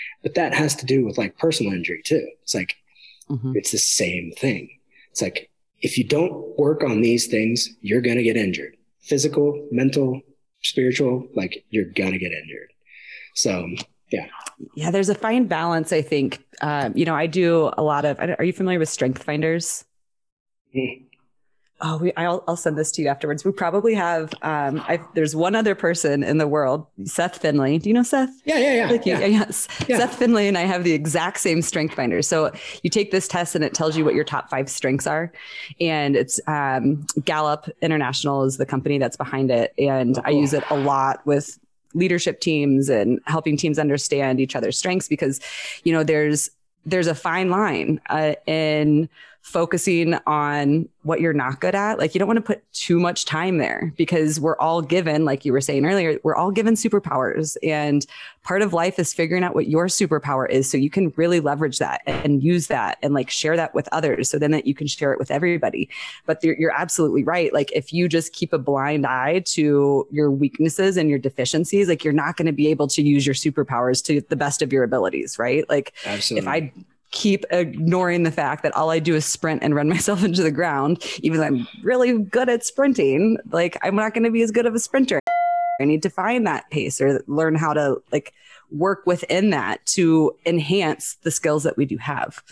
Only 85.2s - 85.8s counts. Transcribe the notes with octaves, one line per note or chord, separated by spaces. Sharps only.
F5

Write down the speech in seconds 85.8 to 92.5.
I need to find that pace or learn how to like work within that to enhance the skills that we do have.